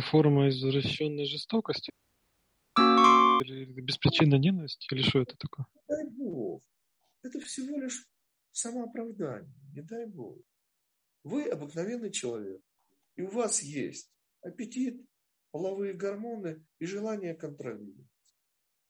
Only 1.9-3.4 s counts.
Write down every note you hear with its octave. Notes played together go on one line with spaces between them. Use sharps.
A#3 C#4 F#4 D6 E6
C#6
C6 D6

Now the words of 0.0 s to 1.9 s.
форма извращенной жестокости